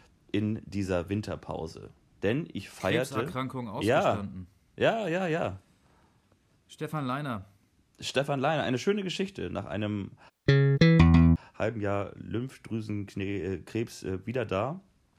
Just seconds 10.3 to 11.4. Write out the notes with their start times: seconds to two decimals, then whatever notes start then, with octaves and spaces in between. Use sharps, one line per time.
10.48 C#3
10.81 E3
10.99 E2
11.14 E2